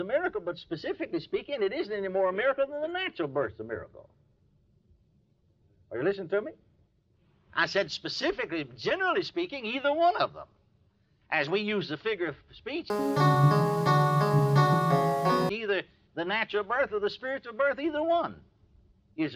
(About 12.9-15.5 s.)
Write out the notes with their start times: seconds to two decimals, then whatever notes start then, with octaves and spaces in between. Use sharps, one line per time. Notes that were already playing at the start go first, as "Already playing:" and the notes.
Already playing: G#3
12.99 C#4
13.17 D3 D4 F#4
13.34 C#3
13.43 D3
13.51 E3 G#3
13.86 D3 D4 F#4
14.21 G#3
14.33 D3
14.38 C#3
14.56 D3 D4 F#4
14.73 E3
14.91 C#3
15.25 F#3 B3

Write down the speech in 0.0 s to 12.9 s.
miracle, but specifically speaking, it isn't any more a miracle than the natural birth's a miracle. Are you listening to me? I said specifically, generally speaking, either one of them. As we use the figure of speech,